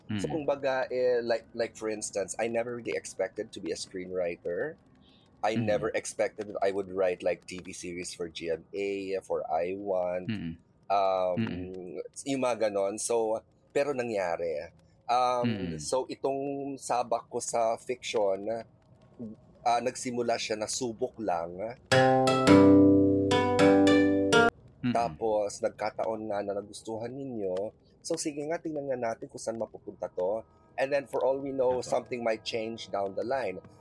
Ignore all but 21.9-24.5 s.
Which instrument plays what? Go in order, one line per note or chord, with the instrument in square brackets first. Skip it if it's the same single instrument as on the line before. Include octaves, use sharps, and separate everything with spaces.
[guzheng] C3
E5
G2
B3
G2
D5
A#3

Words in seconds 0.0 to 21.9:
Mm. So, kung baga, eh, like, like for instance, I never really expected to be a screenwriter. I Mhm. never expected that I would write like TV series for GMA, for I1, Mm. Um, Mm-mm. yung mga ganon. So, pero nangyari. Um, Mm-mm. So, itong sabak ko sa fiction, ah, nagsimula siya na subok lang.